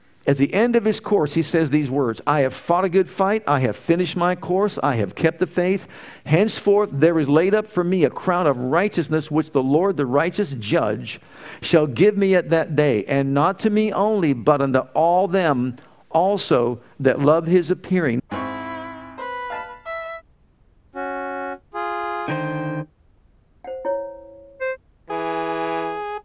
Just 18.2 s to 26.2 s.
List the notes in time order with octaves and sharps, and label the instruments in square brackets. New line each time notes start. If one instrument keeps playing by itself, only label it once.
[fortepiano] G#2 C4 C#6 [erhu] E4
[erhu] B4 [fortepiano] C5
[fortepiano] F5 A5 B5
[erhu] E5
[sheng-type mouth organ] C#4 F#4
F4 G#4
[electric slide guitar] D3 D#3 C5 [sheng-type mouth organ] G5
[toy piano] C5 F#5
E4 C#5
[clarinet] C5
[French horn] E3 [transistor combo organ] G#4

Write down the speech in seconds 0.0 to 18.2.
at the end of his course, he says these words I have fought a good fight. I have finished my course. I have kept the faith. Henceforth, there is laid up for me a crown of righteousness, which the Lord, the righteous judge, shall give me at that day. And not to me only, but unto all them also that love his appearing.